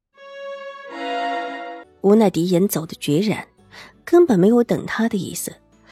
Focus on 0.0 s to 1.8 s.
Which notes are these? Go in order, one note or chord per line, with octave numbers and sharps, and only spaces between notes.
C#5
C#4 E4 B4 F5 A#5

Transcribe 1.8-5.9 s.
无奈狄言走的决然，根本没有等他的意思。